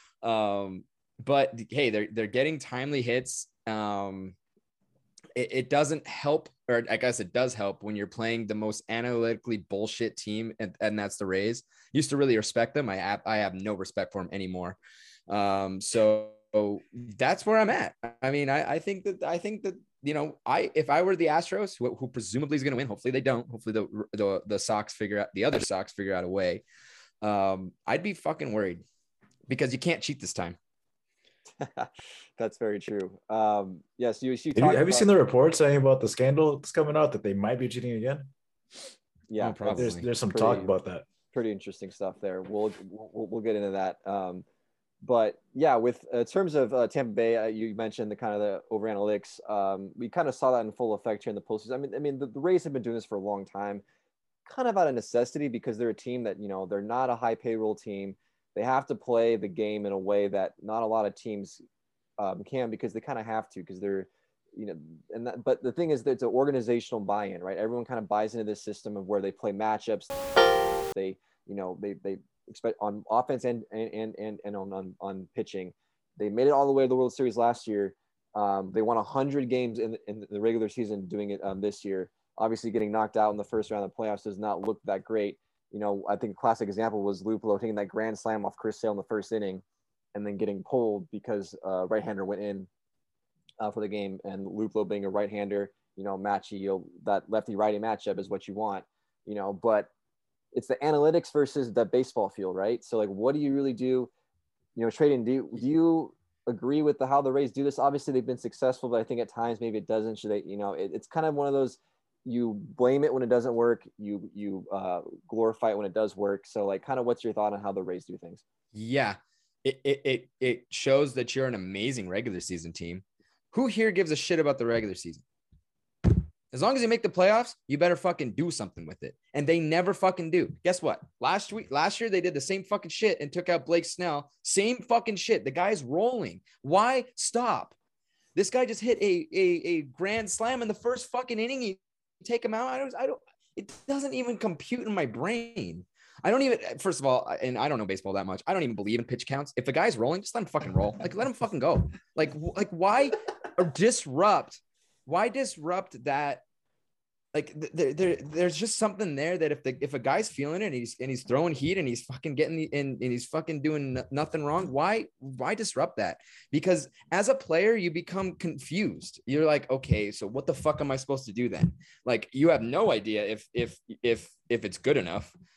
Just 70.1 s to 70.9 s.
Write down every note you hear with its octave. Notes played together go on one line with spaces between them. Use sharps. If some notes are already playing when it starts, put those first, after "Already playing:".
Already playing: C#4
F3 G4 A#4